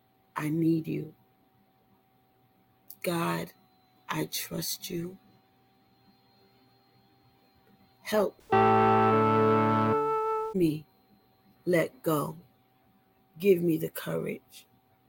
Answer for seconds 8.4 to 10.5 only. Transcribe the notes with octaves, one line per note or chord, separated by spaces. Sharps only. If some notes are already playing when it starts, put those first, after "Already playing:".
A2 G4 A4
D3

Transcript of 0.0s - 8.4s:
I need you. God, I trust you. Help